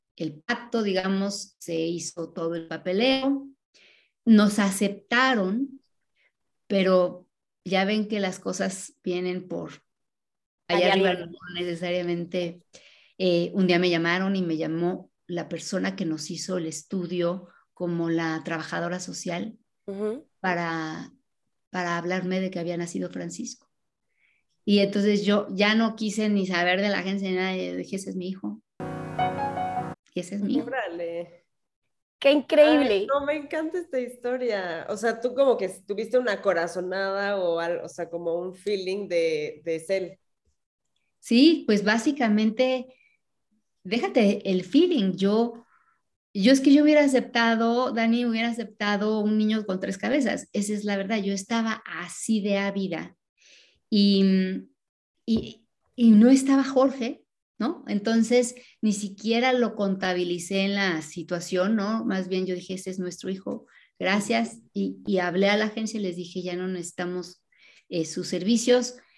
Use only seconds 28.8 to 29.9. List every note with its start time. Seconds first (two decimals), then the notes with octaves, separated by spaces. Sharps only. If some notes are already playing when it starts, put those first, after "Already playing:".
Already playing: G#1 F#2 D#3 F#3 B3
29.19 G#1 F#2 D#3 F#3 B3 F#5
29.38 G#5
29.57 F#5
29.76 D#3 F#3 B3